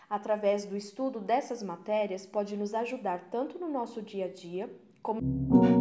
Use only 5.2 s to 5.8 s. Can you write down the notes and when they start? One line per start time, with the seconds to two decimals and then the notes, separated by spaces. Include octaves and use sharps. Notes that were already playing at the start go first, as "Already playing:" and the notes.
Already playing: C#2 C3 F3
5.50 B2 F#3 A#3 C#4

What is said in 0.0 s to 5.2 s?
através do estudo dessas matérias pode nos ajudar tanto no nosso dia a dia, como